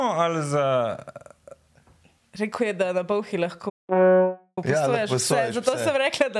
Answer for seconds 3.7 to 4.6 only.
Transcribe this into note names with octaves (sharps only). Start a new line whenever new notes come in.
F#3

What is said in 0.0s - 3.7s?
ali za. Rekel je, da na Bovhi lahko